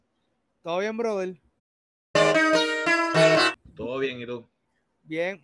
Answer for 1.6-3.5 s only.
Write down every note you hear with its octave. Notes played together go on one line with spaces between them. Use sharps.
D#2 G#3 D5
D#4
D#4 A#4
E4
D#3 F#4 A4
A#2 E4 F#4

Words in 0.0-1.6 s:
¿Todo bien, brother?